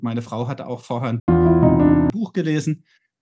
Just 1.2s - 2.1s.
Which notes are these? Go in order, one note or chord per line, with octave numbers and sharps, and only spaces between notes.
E2 F4
E4
C3 D#4
D4